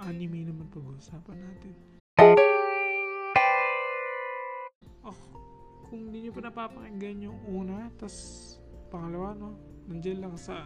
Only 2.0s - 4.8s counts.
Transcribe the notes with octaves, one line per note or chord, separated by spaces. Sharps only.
F3 G#4 D#5 E5 F#5 A5
G4 C#5
B4 C5 D5 G5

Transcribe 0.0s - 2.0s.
anime naman pag-usapan natin.